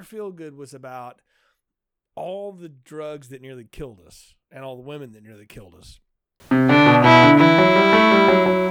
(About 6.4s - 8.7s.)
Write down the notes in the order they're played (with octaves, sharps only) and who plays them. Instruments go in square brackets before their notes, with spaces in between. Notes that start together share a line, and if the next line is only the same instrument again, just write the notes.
[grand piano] C3
[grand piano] D3 [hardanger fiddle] D4
[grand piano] B2
[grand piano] B2 [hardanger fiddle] E4
[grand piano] D3
[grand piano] E3 [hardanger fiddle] E4
[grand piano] F#3
G3
A3
G3
F#3
F#3